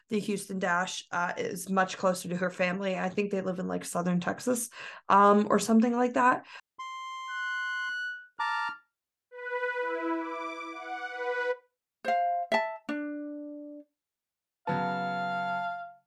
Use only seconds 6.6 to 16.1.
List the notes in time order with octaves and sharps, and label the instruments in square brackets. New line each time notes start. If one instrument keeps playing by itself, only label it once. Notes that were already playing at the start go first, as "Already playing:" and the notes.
[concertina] C6
[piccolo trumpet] F#6
[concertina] A5 A#5 D6 [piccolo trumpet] F6
[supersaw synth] B4
E4
D6
F#5
B4
[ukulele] C5 F5
E5 A5
D4
[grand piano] C#3 F#3 B3 [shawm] F5 [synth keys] A5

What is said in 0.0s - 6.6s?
The Houston Dash uh, is much closer to her family. I think they live in like southern Texas um, or something like that.